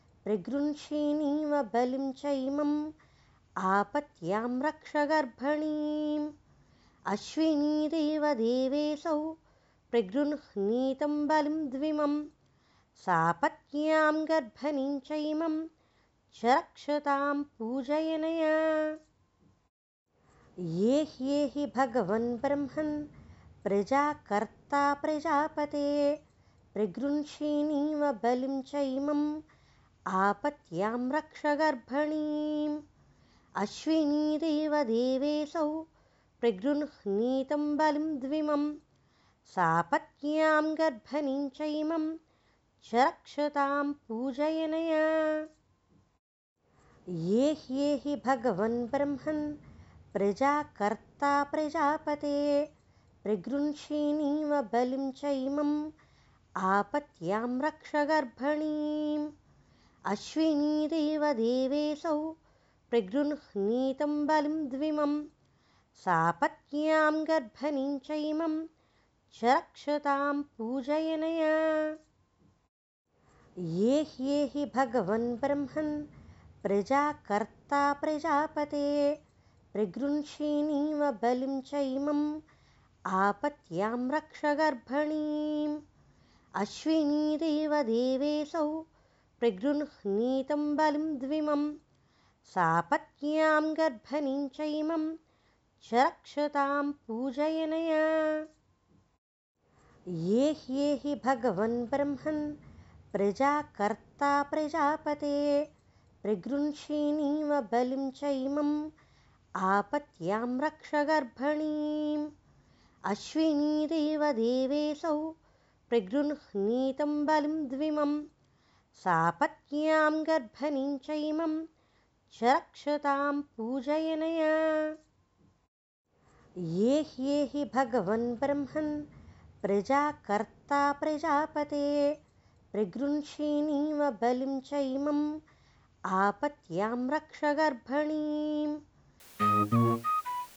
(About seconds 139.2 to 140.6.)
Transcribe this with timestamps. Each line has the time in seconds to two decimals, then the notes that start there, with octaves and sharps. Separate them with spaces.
139.40 G#2 D#6
139.72 A#2 D#6
139.76 C#6
140.04 D#6
140.25 B5